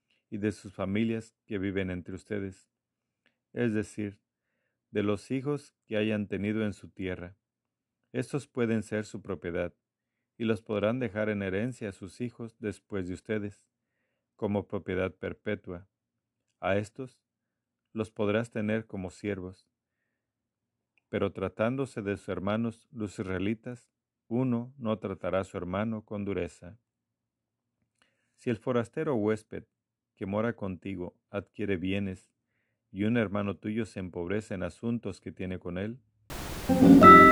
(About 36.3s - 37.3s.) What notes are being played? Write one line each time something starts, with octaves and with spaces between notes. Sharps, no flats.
C4
A1 A#3 B3 D4
F2 G3 D#4 D#5 E6 B6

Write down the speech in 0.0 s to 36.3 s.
y de sus familias que viven entre ustedes, es decir, de los hijos que hayan tenido en su tierra. Estos pueden ser su propiedad y los podrán dejar en herencia a sus hijos después de ustedes, como propiedad perpetua. A estos los podrás tener como siervos. Pero tratándose de sus hermanos los israelitas, uno no tratará a su hermano con dureza. Si el forastero huésped que mora contigo adquiere bienes, y un hermano tuyo se empobrece en asuntos que tiene con él,